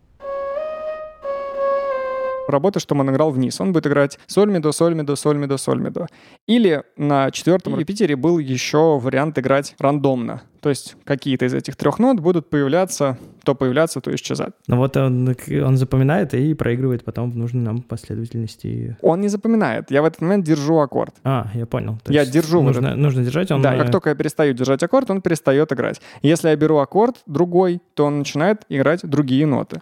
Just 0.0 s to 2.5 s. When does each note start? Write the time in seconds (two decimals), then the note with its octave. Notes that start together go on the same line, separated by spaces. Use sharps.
0.23 C#5
0.56 D#5
1.24 C#5
1.57 C#5
1.91 C5